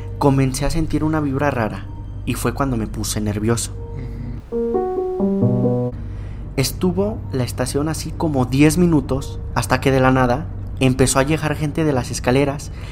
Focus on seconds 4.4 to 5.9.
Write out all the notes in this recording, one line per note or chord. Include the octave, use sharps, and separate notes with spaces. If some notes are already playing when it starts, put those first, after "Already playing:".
A#3
F#4
F#4
G3
B2
B3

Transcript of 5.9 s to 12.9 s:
Estuvo la estación así como 10 minutos hasta que de la nada Empezó a llegar gente de las escaleras